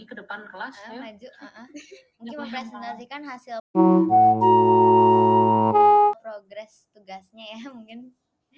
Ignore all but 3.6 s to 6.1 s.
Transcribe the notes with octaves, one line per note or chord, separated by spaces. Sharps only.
F#3 E4
A2 F#5
F#4 A#5
G#4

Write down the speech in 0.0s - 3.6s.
ke depan kelas ah, ya? maju ah, ah. Mungkin mempresentasikan hasil